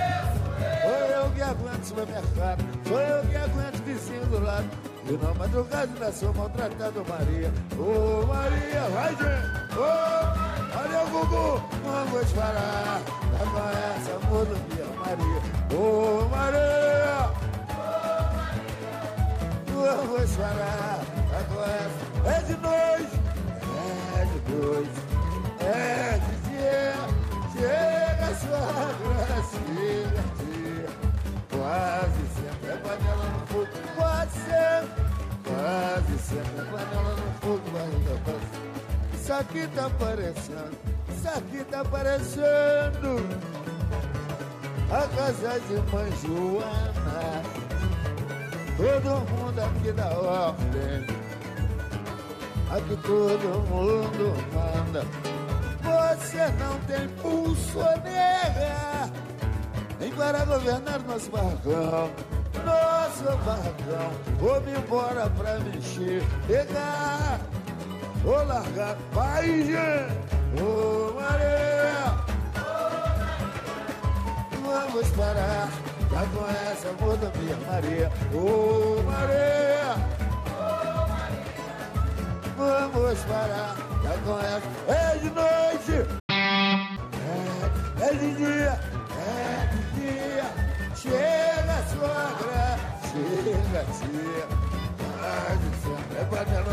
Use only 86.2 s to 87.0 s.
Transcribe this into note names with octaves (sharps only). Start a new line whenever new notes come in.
G3